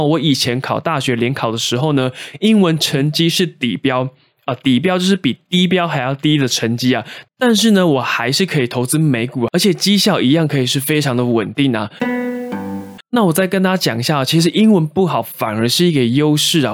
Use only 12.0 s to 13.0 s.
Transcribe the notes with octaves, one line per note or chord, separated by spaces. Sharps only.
B3
G2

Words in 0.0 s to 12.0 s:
我以前考大学联考的时候呢，英文成绩是底标。啊，底标就是比低标还要低的成绩啊！但是呢，我还是可以投资美股，而且绩效一样可以是非常的稳定啊！